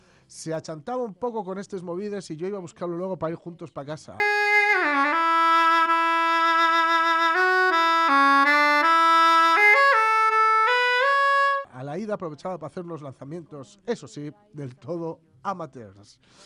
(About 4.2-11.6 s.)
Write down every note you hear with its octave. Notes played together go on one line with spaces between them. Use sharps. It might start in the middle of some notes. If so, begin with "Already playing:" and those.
Already playing: G#4
F#4
D4
C#4
D4
E4
E4
F#4
E4
C#4
D4
E4
G#4
C#5
A4
A4
B4
C#5